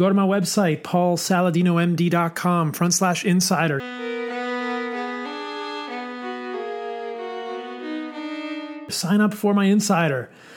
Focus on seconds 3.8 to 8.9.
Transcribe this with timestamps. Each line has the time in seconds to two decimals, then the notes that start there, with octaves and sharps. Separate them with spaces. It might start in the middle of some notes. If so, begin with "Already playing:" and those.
Already playing: B3
3.98 A#4
4.29 B3 B4
4.62 A#4
4.94 B3 G#4
5.25 D4
5.90 B3
6.22 F#4
6.53 A#3 G#4
7.17 F#4
7.48 B3
7.81 D#4
8.13 D4 D#4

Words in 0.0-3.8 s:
Go to my website, paulsaladinomd.com, front slash insider.